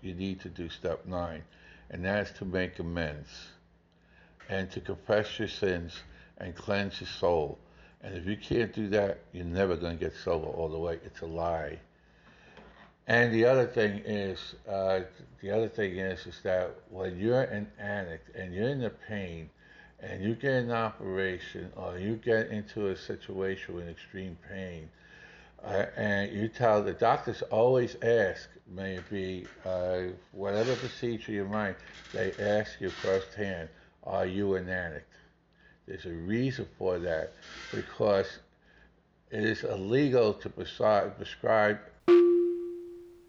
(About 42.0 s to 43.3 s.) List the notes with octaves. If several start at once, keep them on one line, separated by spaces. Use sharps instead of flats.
F4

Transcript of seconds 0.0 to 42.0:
you need to do step 9, and that's to make amends and to confess your sins and cleanse your soul. And if you can't do that, you're never going to get sober all the way. It's a lie. And the other thing is, uh, the other thing is, is that when you're an addict and you're in the pain, and you get an operation or you get into a situation with extreme pain, uh, and you tell the doctors always ask, maybe uh, whatever procedure you might, they ask you firsthand, are you an addict? There's a reason for that because it is illegal to prescribe, prescribe